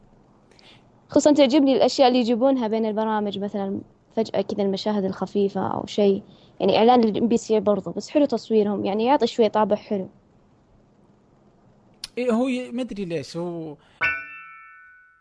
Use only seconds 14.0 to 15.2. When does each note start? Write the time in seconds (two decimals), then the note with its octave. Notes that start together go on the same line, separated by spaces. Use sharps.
14.01 E6 F#6 A6 C#7 D7 E7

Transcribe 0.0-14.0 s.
خصوصا تعجبني الأشياء اللي يجيبونها بين البرامج مثلا فجأة كذا المشاهد الخفيفة أو شيء. يعني إعلان الام بي سي برضه بس حلو تصويرهم يعني يعطي شوية طابع حلو. إيه هو ما أدري ليش هو